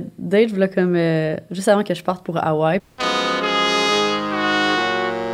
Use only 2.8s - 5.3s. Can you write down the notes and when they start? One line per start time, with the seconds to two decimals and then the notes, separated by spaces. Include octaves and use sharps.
2.99 F#2 F3 G#3 B3
3.43 G#4
3.87 G#2 D#3 G#3
4.31 F#4
4.74 A#2 F#3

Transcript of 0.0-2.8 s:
date, là, comme, euh, juste avant que je parte pour Hawaï.